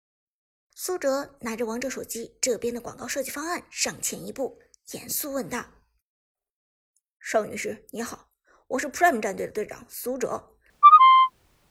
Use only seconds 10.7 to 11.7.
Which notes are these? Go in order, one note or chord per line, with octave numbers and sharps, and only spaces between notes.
D6
D#6
C6